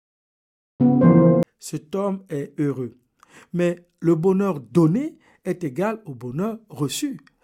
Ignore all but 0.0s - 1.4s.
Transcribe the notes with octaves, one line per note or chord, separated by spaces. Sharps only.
C#3 B3
E3 F3 A#3 C5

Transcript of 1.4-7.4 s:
cet homme est heureux. Mais le bonheur donné est égal au bonheur reçu.